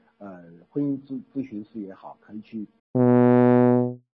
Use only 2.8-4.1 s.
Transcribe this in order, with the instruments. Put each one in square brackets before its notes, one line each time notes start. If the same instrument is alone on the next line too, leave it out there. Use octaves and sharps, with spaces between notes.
[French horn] B2